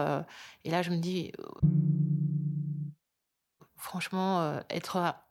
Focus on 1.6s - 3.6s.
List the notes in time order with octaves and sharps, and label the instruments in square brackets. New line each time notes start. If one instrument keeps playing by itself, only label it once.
[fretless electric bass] D3 D#3 F3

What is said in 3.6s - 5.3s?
franchement, être